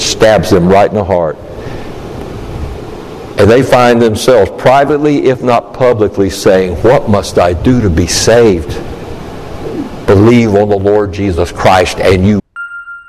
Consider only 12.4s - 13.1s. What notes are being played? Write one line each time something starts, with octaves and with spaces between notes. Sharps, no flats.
F6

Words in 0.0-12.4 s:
stabs them right in the heart. And they find themselves privately, if not publicly, saying, What must I do to be saved? Believe on the Lord Jesus Christ, and you